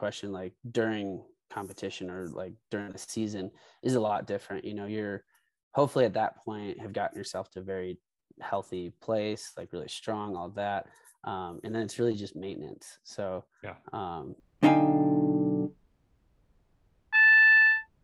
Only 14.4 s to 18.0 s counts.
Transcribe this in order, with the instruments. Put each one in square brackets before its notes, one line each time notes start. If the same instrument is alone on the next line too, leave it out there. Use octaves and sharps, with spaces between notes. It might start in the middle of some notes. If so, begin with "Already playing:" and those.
[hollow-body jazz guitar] B1 D3 D#4 F5 G5 G#5
[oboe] A5